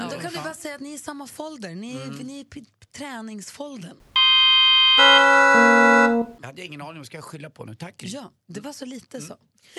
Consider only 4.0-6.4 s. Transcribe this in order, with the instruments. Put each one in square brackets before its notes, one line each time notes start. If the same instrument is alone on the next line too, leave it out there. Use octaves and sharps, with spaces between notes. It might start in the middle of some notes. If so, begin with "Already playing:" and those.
[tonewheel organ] C6 D#6 G6
[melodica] C#4 B4 E6
[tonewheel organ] A#3